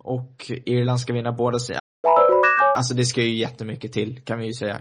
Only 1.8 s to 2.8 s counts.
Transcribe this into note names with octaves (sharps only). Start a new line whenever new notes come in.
B4 E5 G#5 A#5 B5
B4 C5 D5 E6
F#4 C5 D5 B5
D6 F#6 G#6 A#6 E7
C#5 G#5 D6 G6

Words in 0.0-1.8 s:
och Irland ska vinna båda sina.